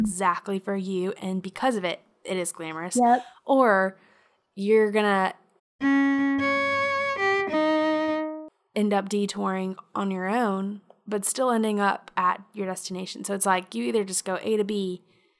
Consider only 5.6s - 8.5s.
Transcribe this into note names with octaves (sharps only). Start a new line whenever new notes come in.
C#4
C#5
G4
D#4